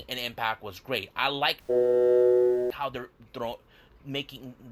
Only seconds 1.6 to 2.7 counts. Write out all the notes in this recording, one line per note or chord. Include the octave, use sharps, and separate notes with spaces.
B2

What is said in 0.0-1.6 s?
in Impact was great. I like